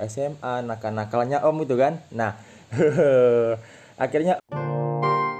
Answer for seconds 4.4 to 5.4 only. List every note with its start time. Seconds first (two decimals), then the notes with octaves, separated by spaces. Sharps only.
4.52 A#2 D3 D4 C5
5.03 G4 A#4 C6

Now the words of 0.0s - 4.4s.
SMA nakal-nakalnya om itu kan. Nah akhirnya